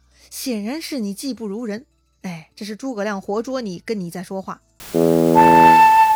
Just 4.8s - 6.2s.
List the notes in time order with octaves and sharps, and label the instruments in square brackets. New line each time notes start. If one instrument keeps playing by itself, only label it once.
[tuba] E2
[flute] A5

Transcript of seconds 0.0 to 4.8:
显然是你技不如人。哎，这是诸葛亮活捉你，跟你在说话，